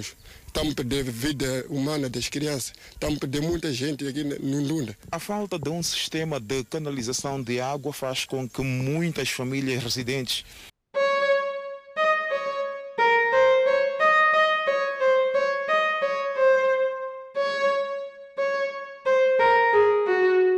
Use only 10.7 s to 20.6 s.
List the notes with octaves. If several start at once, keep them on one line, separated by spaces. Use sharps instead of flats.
C#5
D#5
C#5
A#4
C5
C#5
D#5
D#5
C#5
C5
C#5
D#5
C#5
C5
C#5
C#5
C5
A#4
G#4
F#4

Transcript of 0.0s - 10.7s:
Estamos a vida humana das crianças, estamos a perder muita gente aqui no Lunda. A falta de um sistema de canalização de água faz com que muitas famílias residentes